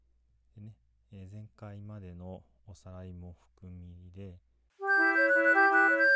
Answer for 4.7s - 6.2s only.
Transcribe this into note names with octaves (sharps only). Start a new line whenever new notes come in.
G4
G6
E4
C#5 G6
E4 F#6
F#6
G4 G6
E4 F#6
C#5
G6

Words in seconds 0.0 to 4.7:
でね、えー、前回までのおさらいも含みで、